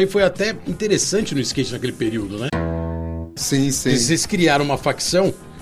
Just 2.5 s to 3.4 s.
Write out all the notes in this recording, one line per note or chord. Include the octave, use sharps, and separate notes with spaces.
E2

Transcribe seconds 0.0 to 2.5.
aí foi até interessante no skate naquele período, né?